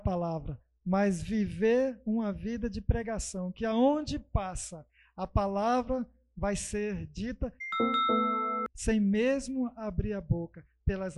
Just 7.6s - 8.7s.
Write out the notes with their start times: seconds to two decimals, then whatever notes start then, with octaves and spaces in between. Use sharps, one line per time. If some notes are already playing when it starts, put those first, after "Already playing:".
Already playing: C7
7.72 E6
7.80 A#3 C4
7.94 E6
8.09 A3 B3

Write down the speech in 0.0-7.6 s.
palavra, mas viver uma vida de pregação, que aonde passa a palavra vai ser dita